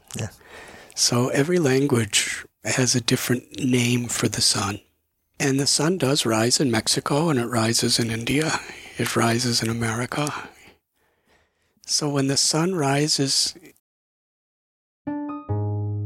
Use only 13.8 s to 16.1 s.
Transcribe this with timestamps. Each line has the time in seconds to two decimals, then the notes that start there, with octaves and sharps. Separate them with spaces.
15.07 D4
15.29 D#6
15.49 G#2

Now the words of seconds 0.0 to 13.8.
Yeah. So every language has a different name for the sun. And the sun does rise in Mexico and it rises in India. It rises in America. So when the sun rises